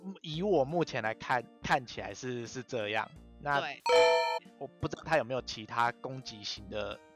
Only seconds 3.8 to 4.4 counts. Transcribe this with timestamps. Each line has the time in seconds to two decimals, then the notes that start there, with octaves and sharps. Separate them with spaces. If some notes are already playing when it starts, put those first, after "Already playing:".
3.86 A#5
3.89 B4
3.92 E5
3.96 A5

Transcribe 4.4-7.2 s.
我不知道他有没有其他攻击型的